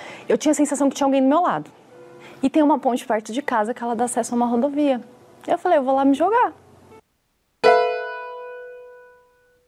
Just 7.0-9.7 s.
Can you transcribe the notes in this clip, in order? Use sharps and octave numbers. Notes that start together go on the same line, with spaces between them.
A4 B4 E5 F5